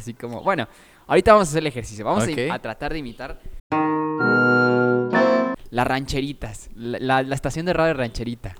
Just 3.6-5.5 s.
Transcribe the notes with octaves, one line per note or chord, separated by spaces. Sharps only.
D#3
B2 G#3 F#4 F6
F#3 A#3 C4 E4 A6